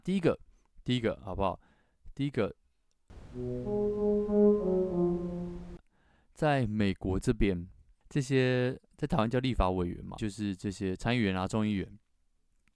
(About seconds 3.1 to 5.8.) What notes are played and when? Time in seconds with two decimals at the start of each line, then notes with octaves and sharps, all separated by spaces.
3.33 B2
3.64 G#3
3.96 G#3
4.27 G#3
4.59 F#3
4.90 F3
5.21 F3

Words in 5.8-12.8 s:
在美国这边，这些在台湾叫立法委员嘛，就是这些参议员啊、众议员，